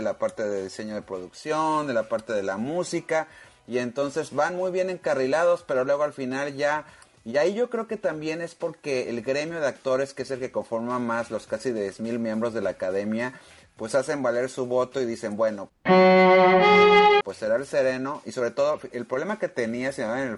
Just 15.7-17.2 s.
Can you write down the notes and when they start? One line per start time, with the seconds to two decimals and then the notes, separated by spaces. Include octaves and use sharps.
15.86 F#3
16.62 G#4